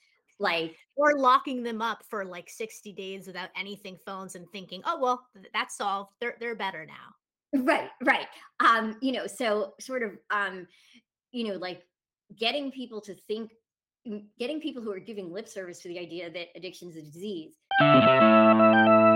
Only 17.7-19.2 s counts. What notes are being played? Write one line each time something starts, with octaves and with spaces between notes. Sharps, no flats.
G5
D3 E5
C3
A2
C3
A2
E5
G5
E5